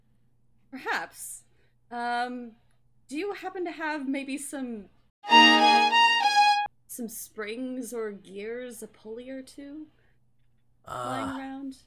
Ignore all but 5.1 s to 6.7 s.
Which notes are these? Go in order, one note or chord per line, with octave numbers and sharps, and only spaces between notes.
A#3 D#4 G#4 A#5
G#5
A#5
G#5